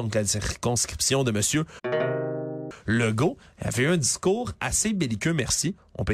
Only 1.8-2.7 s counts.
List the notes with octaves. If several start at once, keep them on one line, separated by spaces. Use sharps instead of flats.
B2
D#3
C3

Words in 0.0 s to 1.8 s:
donc de la circonscription de Monsieur